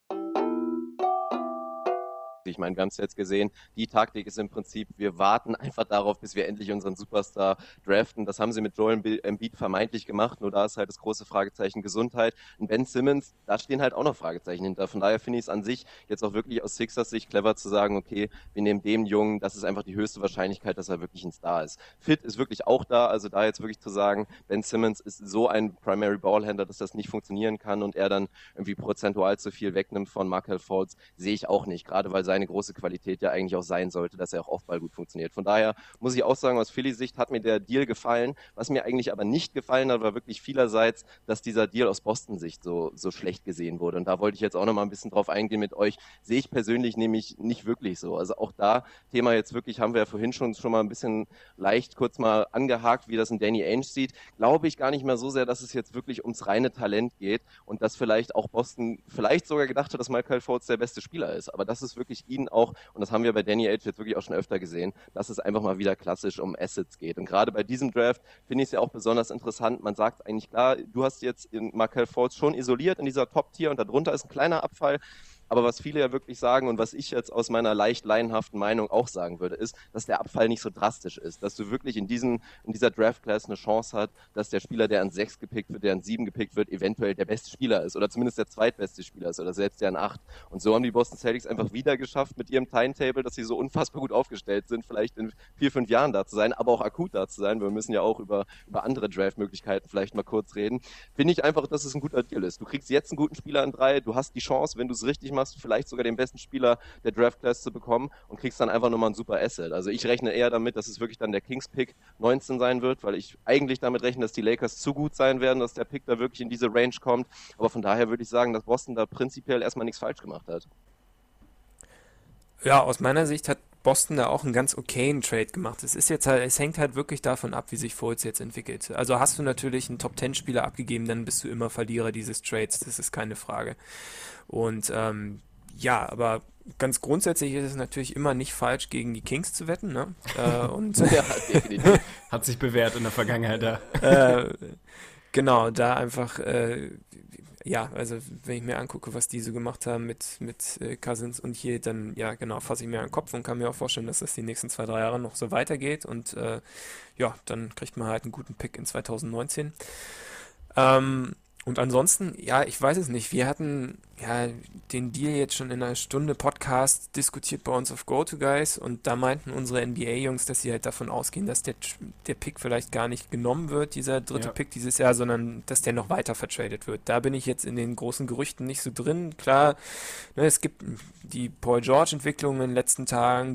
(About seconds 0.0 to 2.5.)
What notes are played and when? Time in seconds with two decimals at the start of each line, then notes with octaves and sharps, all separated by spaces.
0.10 G3 E4
0.35 D#3 B3 E4 F4 G4 A4
0.99 F#4 E5 F#5 G5 D6
1.31 B3 E4 F4
1.86 F#4 B4 F5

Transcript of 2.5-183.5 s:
Ich meine, wir haben es jetzt gesehen, die Taktik ist im Prinzip, wir warten einfach darauf, bis wir endlich unseren Superstar draften. Das haben sie mit Joel Embiid vermeintlich gemacht, nur da ist halt das große Fragezeichen Gesundheit. Und Ben Simmons, da stehen halt auch noch Fragezeichen hinter. Von daher finde ich es an sich jetzt auch wirklich aus Sixers Sicht clever zu sagen, okay, wir nehmen dem Jungen, das ist einfach die höchste Wahrscheinlichkeit, dass er wirklich ein Star ist. Fit ist wirklich auch da, also da jetzt wirklich zu sagen, Ben Simmons ist so ein Primary Ballhändler, dass das nicht funktionieren kann und er dann irgendwie prozentual zu viel wegnimmt von Markel Fultz, sehe ich auch nicht. Gerade weil seine große Qualität ja eigentlich auch sein sollte, dass er auch Offball gut funktioniert. Von daher muss ich auch sagen, aus Philly Sicht hat mir der Deal gefallen. Was mir eigentlich aber nicht gefallen hat, war wirklich vielerseits, dass dieser Deal aus Boston Sicht so, so schlecht gesehen wurde. Und da wollte ich jetzt auch noch mal ein bisschen drauf eingehen mit euch. Sehe ich persönlich nämlich nicht wirklich so. Also auch da Thema jetzt wirklich haben wir ja vorhin schon, schon mal ein bisschen leicht kurz mal angehakt, wie das in Danny Ainge sieht. Glaube ich gar nicht mehr so sehr, dass es jetzt wirklich ums reine Talent geht und dass vielleicht auch Boston vielleicht sogar gedacht hat, dass Michael Fultz der beste Spieler ist. Aber das ist wirklich ihnen auch, und das haben wir bei Danny Ainge jetzt wirklich auch schon öfter gesehen, dass es einfach mal wieder klassisch um Assets geht. Und gerade bei diesem Draft finde ich es ja auch besonders interessant. Man sagt eigentlich klar, du hast jetzt Michael Fultz schon isoliert in dieser Top-Tier und darunter ist ein kleiner Abfall. Aber was viele ja wirklich sagen und was ich jetzt aus meiner leicht laienhaften Meinung auch sagen würde, ist, dass der Abfall nicht so drastisch ist, dass du wirklich in, diesen, in dieser Draft-Class eine Chance hast, dass der Spieler, der an sechs gepickt wird, der an sieben gepickt wird, eventuell der beste Spieler ist oder zumindest der zweitbeste Spieler ist oder selbst der an acht. Und so haben die Boston Celtics einfach wieder geschafft mit ihrem Timetable, dass sie so unfassbar gut aufgestellt sind, vielleicht in vier, fünf Jahren da zu sein, aber auch akut da zu sein. Wir müssen ja auch über, über andere Draft-Möglichkeiten vielleicht mal kurz reden. Finde ich einfach, dass es ein guter Deal ist. Du kriegst jetzt einen guten Spieler an drei, du hast die Chance, wenn du es richtig machst, vielleicht sogar den besten Spieler der Draft Class zu bekommen und kriegst dann einfach nochmal ein super Asset. Also ich rechne eher damit, dass es wirklich dann der Kings Pick 19 sein wird, weil ich eigentlich damit rechne, dass die Lakers zu gut sein werden, dass der Pick da wirklich in diese Range kommt. Aber von daher würde ich sagen, dass Boston da prinzipiell erstmal nichts falsch gemacht hat. Ja, aus meiner Sicht hat Boston da auch einen ganz okayen Trade gemacht. Es ist jetzt halt, es hängt halt wirklich davon ab, wie sich Fultz jetzt entwickelt. Also hast du natürlich einen Top Ten Spieler abgegeben, dann bist du immer Verlierer dieses Trades. Das ist keine Frage. Und ähm, ja, aber ganz grundsätzlich ist es natürlich immer nicht falsch, gegen die Kings zu wetten. Ne? Äh, und ja, Hat sich bewährt in der Vergangenheit, ja. Äh, genau, da einfach, äh, ja, also wenn ich mir angucke, was die so gemacht haben mit, mit äh, Cousins und hier, dann, ja, genau, fasse ich mir an den Kopf und kann mir auch vorstellen, dass das die nächsten zwei, drei Jahre noch so weitergeht. Und äh, ja, dann kriegt man halt einen guten Pick in 2019. Ähm, und ansonsten, ja, ich weiß es nicht. Wir hatten ja den Deal jetzt schon in einer Stunde Podcast diskutiert bei uns auf GoToGuys und da meinten unsere NBA-Jungs, dass sie halt davon ausgehen, dass der, der Pick vielleicht gar nicht genommen wird, dieser dritte ja. Pick dieses Jahr, sondern dass der noch weiter vertradet wird. Da bin ich jetzt in den großen Gerüchten nicht so drin. Klar, ne, es gibt die Paul George-Entwicklung in den letzten Tagen.